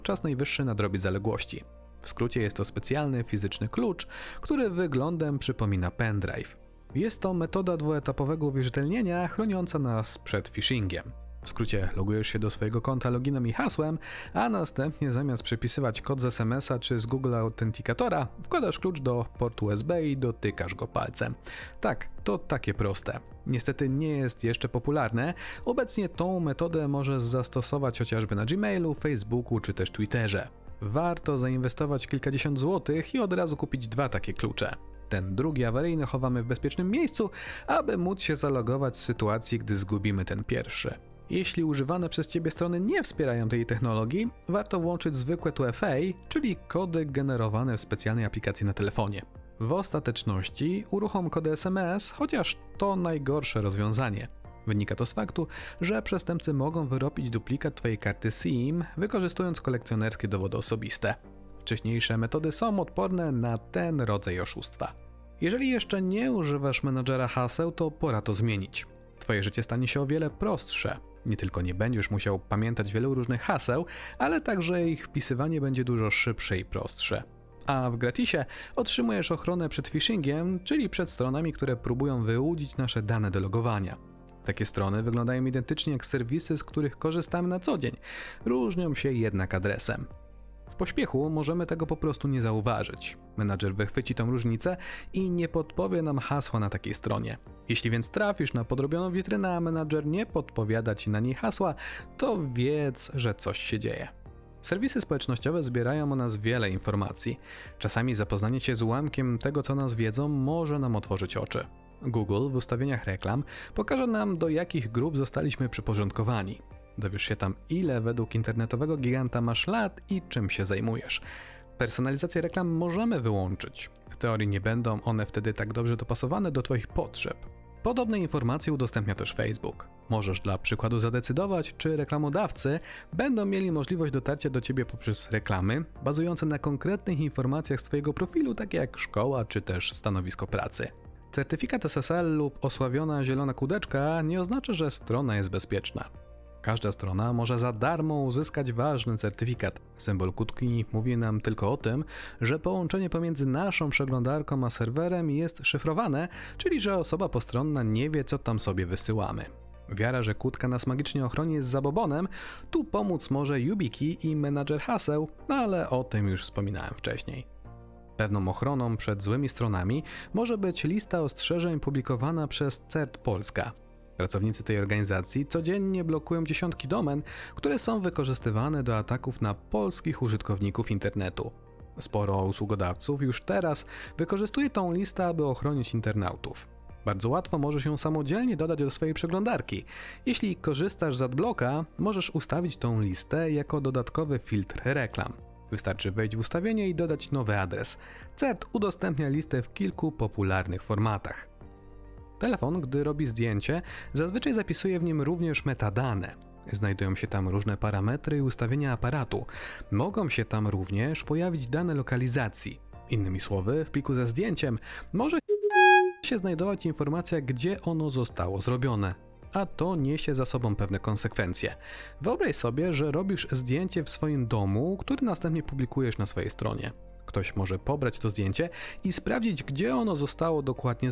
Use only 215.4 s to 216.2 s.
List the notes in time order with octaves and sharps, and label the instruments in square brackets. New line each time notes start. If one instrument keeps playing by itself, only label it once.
[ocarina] G#4
G#4
[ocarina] F#4 [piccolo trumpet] G#5